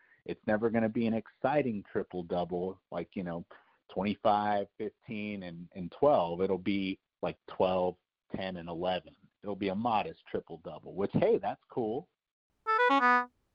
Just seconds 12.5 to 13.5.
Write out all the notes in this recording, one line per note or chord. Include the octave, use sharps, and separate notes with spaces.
A4
B4
C#4
B3